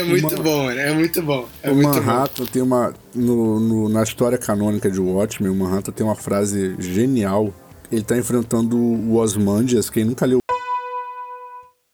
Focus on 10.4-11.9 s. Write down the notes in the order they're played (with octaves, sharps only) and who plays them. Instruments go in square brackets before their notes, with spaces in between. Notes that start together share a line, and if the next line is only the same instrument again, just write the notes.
[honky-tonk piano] B4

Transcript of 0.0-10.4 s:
muito uma- bom, mano. É muito bom. É o muito bom. Manhattan tem uma. No, no- na história canônica de Watchmen, o Manhattan tem uma frase genial. Ele tá enfrentando o Osmandias. Quem nunca leu